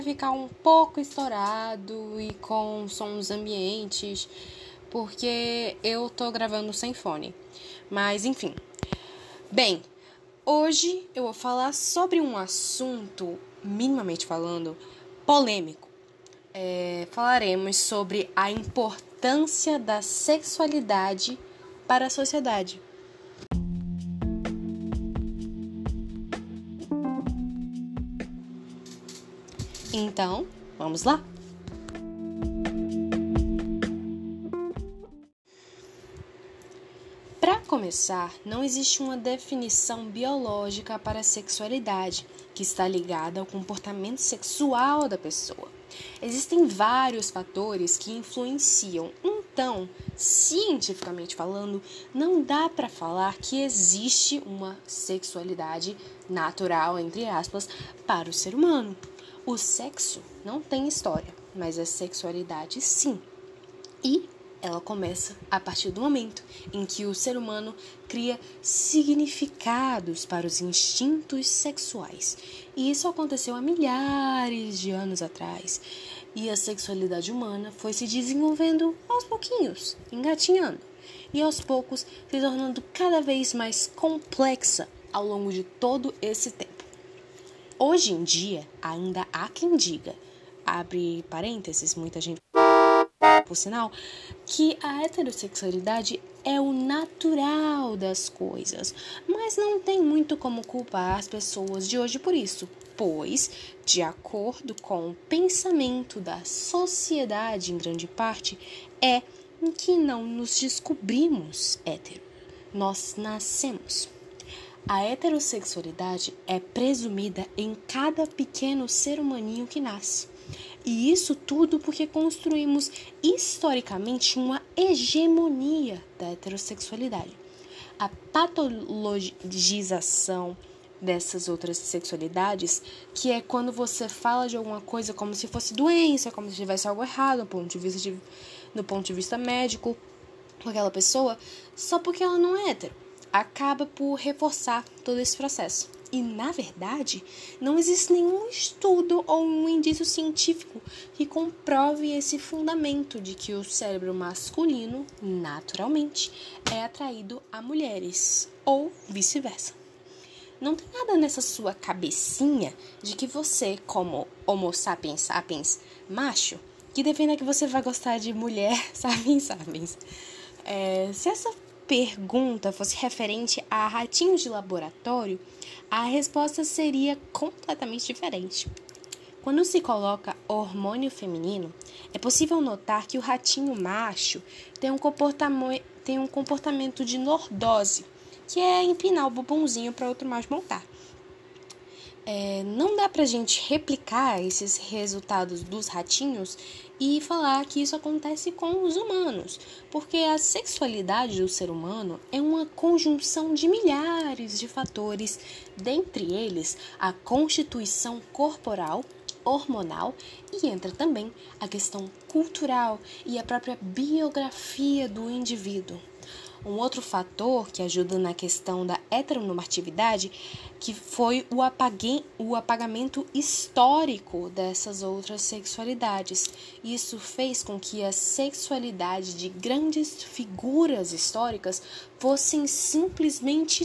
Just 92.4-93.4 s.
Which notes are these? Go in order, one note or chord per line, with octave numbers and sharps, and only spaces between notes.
E4 G4 A#4
D#4 G#4 D#5 F5 F#5 A#5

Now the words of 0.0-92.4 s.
ficar um pouco estourado e com sons ambientes, porque eu tô gravando sem fone. Mas enfim. Bem, Hoje eu vou falar sobre um assunto, minimamente falando, polêmico. É, falaremos sobre a importância da sexualidade para a sociedade. Então, vamos lá? Começar, não existe uma definição biológica para a sexualidade, que está ligada ao comportamento sexual da pessoa. Existem vários fatores que influenciam, então, cientificamente falando, não dá para falar que existe uma sexualidade natural, entre aspas, para o ser humano. O sexo não tem história, mas a sexualidade sim. E ela começa a partir do momento em que o ser humano cria significados para os instintos sexuais. E isso aconteceu há milhares de anos atrás. E a sexualidade humana foi se desenvolvendo aos pouquinhos, engatinhando, e aos poucos se tornando cada vez mais complexa ao longo de todo esse tempo. Hoje em dia, ainda há quem diga abre parênteses, muita gente